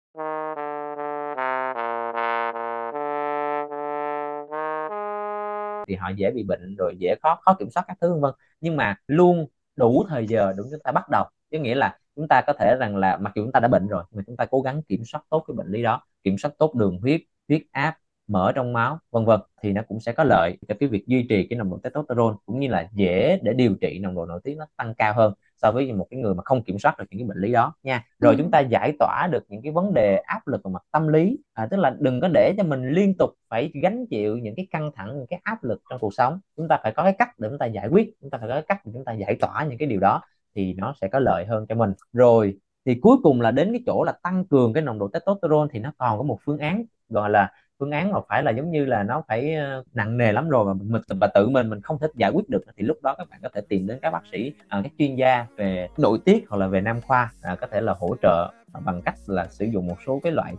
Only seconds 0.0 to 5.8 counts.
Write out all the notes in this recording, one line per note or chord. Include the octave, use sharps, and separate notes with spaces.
D#3
D3
D3
C3
A#2
A#2
A#2
D3
D3
D#3
G#3